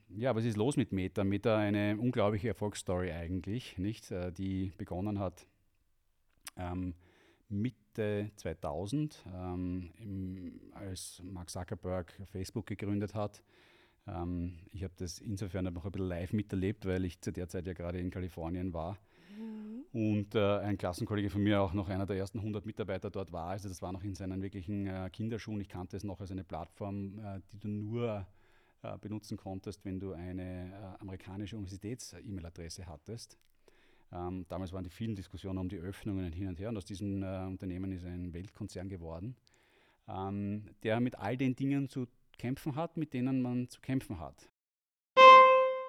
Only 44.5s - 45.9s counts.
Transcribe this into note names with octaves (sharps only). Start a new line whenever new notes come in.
C5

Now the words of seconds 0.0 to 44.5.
ja, was ist los mit Meta? Meta eine unglaubliche Erfolgsstory eigentlich, nicht? Äh, die begonnen hat ähm, Mitte 2000, ähm, im, als Mark Zuckerberg Facebook gegründet hat. Ähm, ich habe das insofern noch ein bisschen live miterlebt, weil ich zu der Zeit ja gerade in Kalifornien war. Mhm. Und äh, ein Klassenkollege von mir auch noch einer der ersten 100 Mitarbeiter dort war. Also das war noch in seinen wirklichen äh, Kinderschuhen. Ich kannte es noch als eine Plattform, äh, die du nur äh, benutzen konntest, wenn du eine äh, amerikanische Universitäts-E-Mail-Adresse hattest. Ähm, damals waren die vielen Diskussionen um die Öffnungen hin und her und aus diesem äh, Unternehmen ist ein Weltkonzern geworden, ähm, der mit all den Dingen zu kämpfen hat, mit denen man zu kämpfen hat,